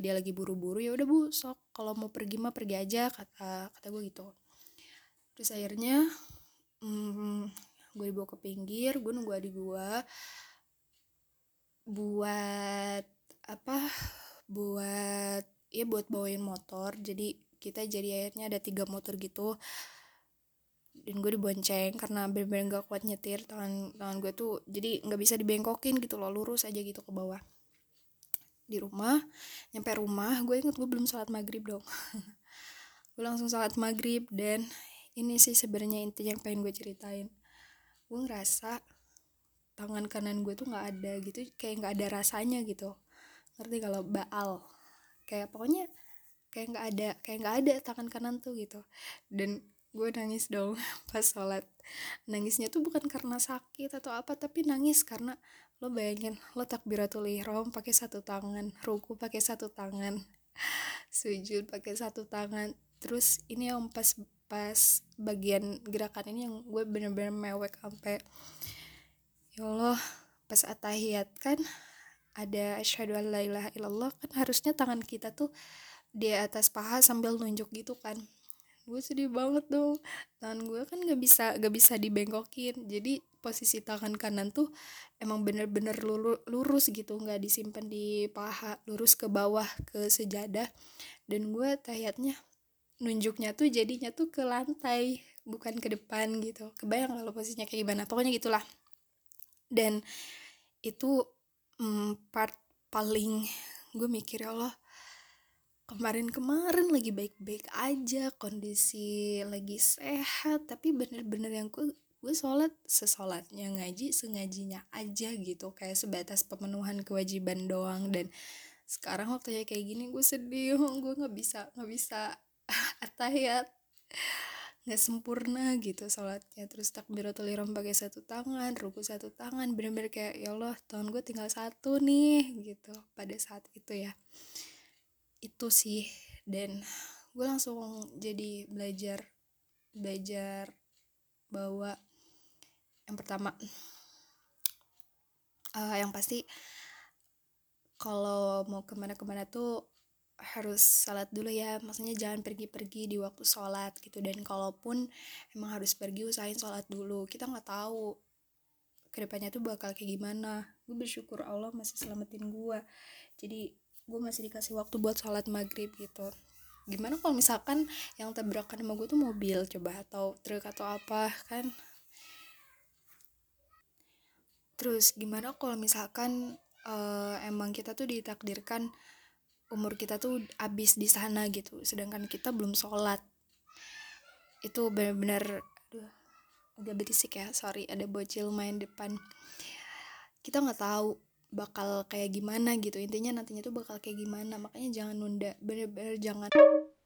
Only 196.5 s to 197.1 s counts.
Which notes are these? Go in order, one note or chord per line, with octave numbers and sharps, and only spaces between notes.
D#4 C#5 D5